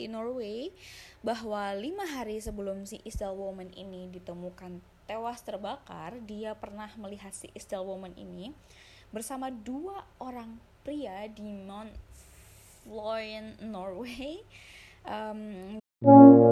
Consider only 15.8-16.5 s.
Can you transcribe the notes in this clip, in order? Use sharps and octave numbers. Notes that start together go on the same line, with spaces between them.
A#2 C#4